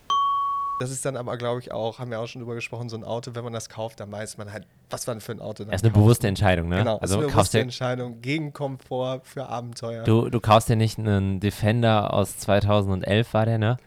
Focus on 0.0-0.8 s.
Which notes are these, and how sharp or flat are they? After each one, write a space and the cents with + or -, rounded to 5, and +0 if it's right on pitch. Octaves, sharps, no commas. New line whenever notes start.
C#6 +15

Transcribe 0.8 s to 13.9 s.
Das das ist dann aber, glaube ich, auch, haben wir auch schon drüber gesprochen, so ein Auto, wenn man das kauft, dann weiß man halt, was man für ein Auto Das ist eine bewusste Entscheidung, ne? Genau, also eine bewusste Entscheidung gegen Komfort, für Abenteuer. Du, du kaufst dir nicht einen Defender aus 2011, war der, ne?